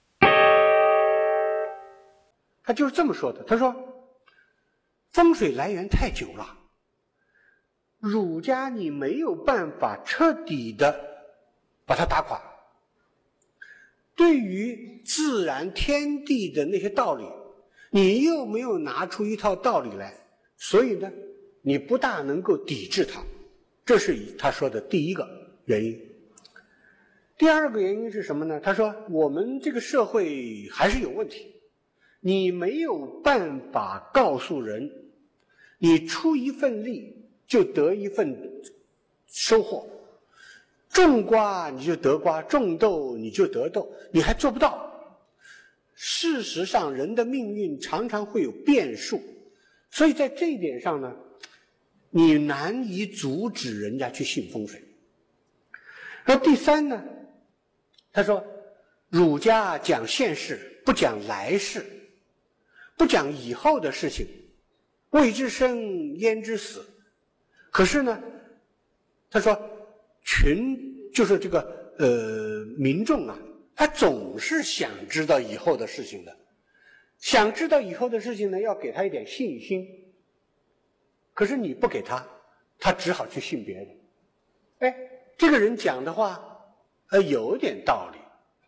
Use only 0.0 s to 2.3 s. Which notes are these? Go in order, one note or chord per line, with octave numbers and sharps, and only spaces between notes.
G4 A4 C#5 D#5